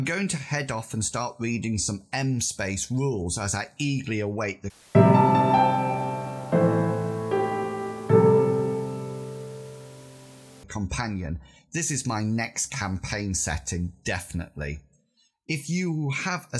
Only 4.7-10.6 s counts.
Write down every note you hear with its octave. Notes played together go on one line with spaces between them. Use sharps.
C3 G3 E5
A5
A5
G5
A2 E3 A3 C5
G4
C3 G3 A4